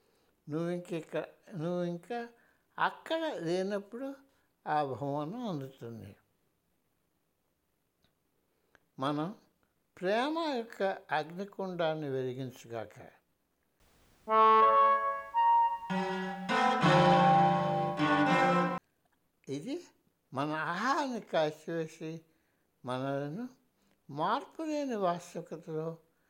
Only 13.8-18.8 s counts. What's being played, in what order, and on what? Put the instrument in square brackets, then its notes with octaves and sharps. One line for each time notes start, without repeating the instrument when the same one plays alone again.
[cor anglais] A3
C#5
[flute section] A#5
[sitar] F#3
A3 B3 C4
G2 D3 F3
G2 D3 D4
F3 B3 C4